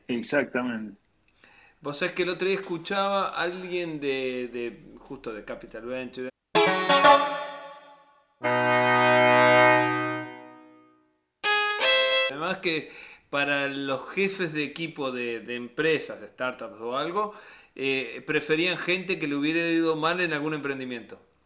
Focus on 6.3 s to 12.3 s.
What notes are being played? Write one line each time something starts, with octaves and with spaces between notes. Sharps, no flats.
E4 G#4
F#3
F#3 C#4
C#4 D5 E5
B2 D#4
G#4
C5 E5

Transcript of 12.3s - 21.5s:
demás que para los jefes de equipo de, empresas, de startups o algo, eh, preferían gente que le hubiera ido mal en algún emprendimiento.